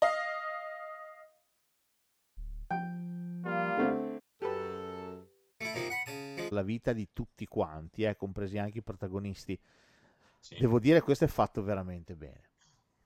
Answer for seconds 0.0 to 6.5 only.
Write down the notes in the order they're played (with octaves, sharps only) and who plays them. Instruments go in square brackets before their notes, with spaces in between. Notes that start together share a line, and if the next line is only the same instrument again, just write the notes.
[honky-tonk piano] D#5 F5
[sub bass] D1
[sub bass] F3 [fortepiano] G5
[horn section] G3 A#3 F4
[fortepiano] D3 A3 C4
[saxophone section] F#2 A4 [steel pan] G4 B4
[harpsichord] A3 E4
C3 F3 A#3 D#4
F#5 B5
C#3 A5 D#6
F3 G#3